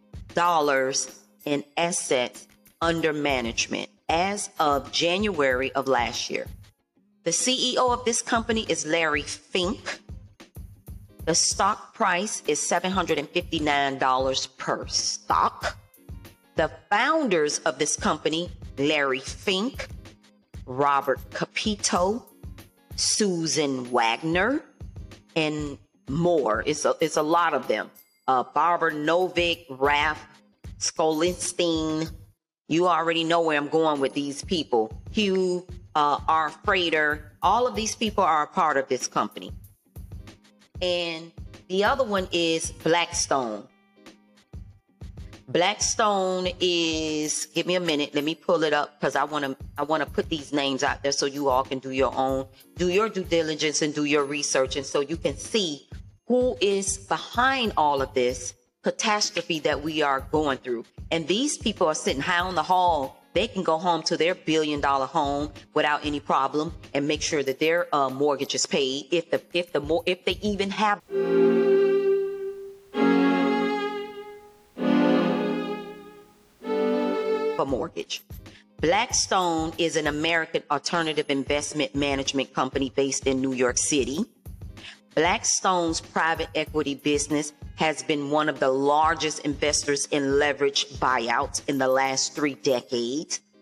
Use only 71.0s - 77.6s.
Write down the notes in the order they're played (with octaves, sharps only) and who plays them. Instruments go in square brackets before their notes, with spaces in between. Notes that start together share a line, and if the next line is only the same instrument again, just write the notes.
[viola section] F3 A#3 C#4 G4
F#3 A#3 C#4 G#4
F3 G#3 B3 D4 G#4
G3 B3 D4 A4